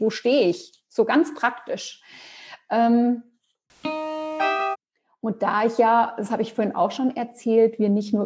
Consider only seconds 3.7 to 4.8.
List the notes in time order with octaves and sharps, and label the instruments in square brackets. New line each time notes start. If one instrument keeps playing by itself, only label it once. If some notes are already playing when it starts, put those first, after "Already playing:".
[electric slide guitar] D#4
[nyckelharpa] G4 E5 [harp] G5 D#6